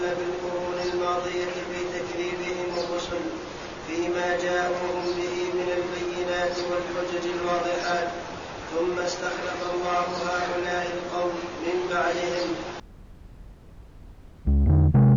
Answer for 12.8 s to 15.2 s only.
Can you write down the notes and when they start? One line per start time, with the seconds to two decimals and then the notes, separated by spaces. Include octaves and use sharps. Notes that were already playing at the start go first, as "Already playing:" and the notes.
14.47 C#2
14.66 E2 D3
14.94 C3 G#3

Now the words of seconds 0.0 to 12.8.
بالقرون الماضية في تكذيبهم الرسل فيما جاءوهم به من البينات والحجج الواضحات ثم استخلف الله هؤلاء القوم من بعدهم